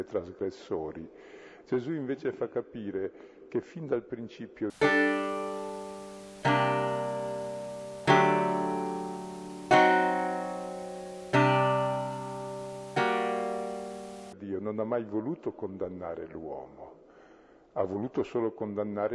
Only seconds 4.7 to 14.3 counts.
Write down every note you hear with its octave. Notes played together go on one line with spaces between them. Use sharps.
G3 D4 A4
C3 G3 A#3 D4
D3 F#3 A3 D4 G4
F#3 C4 D#4 F#4
C3 G3 D4
G3 A#3 F#4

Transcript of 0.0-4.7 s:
trasgressori. Gesù invece fa capire che fin dal principio